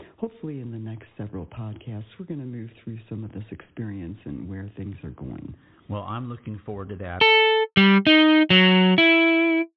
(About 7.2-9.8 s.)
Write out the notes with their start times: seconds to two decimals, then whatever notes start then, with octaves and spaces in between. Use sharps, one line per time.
7.21 A4
7.77 G3
8.07 D#4
8.50 F#3
8.98 E4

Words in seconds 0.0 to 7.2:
hopefully in the next several podcasts, we're going to move through some of this experience and where things are going. Well, I'm looking forward to that.